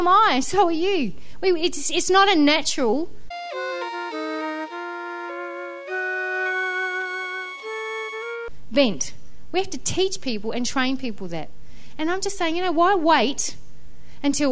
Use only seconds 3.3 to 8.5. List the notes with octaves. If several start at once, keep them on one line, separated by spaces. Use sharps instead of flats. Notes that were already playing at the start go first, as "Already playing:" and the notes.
Already playing: F5
F#4 C5
F4
A#4
F4
D#4 A4
A#4
F4 A#4
C#5
F#4 D#5
C#6
C#6
A4 C#6
A4
A#4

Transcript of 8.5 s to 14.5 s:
vent. We have to teach people and train people that. And I'm just saying, you know, why wait until,